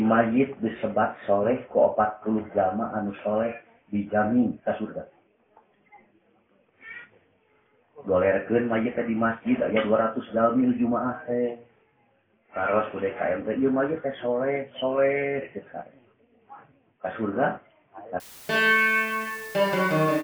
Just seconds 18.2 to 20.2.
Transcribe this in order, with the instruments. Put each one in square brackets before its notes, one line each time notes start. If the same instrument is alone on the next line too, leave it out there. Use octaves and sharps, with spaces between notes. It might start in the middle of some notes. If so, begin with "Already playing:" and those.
[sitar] A3
G3
F#3
D#3
D3